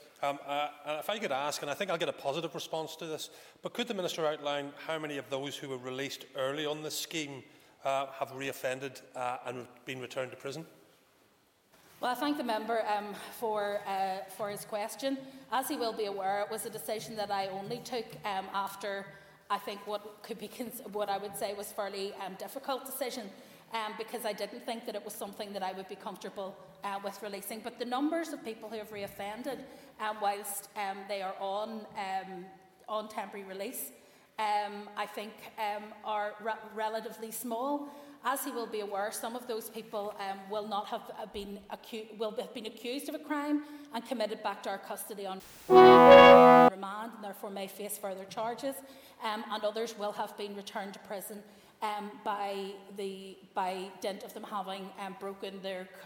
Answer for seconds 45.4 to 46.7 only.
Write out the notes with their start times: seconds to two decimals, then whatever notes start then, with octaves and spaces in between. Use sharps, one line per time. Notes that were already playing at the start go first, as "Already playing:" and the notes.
45.70 E3 B3 F#4
46.07 C#5